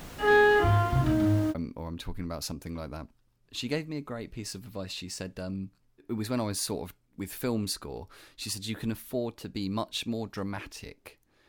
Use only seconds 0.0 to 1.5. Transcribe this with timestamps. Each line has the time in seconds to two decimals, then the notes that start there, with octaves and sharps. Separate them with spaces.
0.22 G#4
0.63 G#2 F4
0.92 C3
1.06 A#2 D#4
1.20 G#2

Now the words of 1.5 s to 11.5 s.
I'm or I'm talking about something like that. She gave me a great piece of advice. She said, um, it was when I was sort of with film score. She said you can afford to be much more dramatic